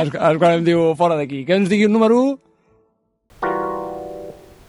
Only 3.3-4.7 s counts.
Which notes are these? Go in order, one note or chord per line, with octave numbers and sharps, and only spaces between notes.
E3 G3 F4 F#4 A#4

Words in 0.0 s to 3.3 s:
és, és quan em diu fora d'aquí. Que ens digui un número 1?